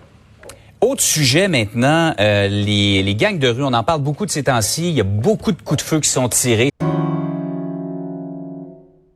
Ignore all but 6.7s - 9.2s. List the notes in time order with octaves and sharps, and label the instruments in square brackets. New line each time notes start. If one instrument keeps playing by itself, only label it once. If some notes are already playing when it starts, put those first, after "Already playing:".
[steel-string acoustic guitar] D#3 F3 F#3 C#4 E4 F#4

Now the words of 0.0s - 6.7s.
Autre sujet maintenant, euh, les, les gangs de rue. On en parle beaucoup de ces temps-ci. Il y a beaucoup de coups de feu qui sont tirés.